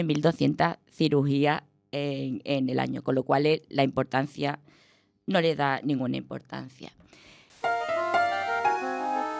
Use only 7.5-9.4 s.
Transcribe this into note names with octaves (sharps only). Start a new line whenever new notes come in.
A#4 F5
D#5
E5
F4
D5 F5
G5
A#4
F#4 G#5
C4
D#4
A4